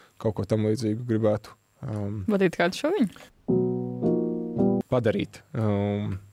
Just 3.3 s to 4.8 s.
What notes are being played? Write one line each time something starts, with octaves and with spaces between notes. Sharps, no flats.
B2 F#3 B3
F3 A#3 D#4 F#4
A#2 G3 B3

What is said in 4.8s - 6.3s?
padarīt. Um,